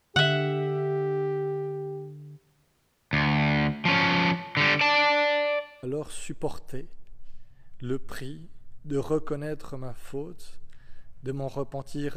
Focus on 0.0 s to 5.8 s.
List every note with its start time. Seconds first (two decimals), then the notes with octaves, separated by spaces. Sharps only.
0.16 D3 G4 E5 F#5
3.13 D2
3.85 F3 C#4
4.57 D3 G3
4.81 D5 A5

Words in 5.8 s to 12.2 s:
alors supporter le prix de reconnaître ma faute, de m'en repentir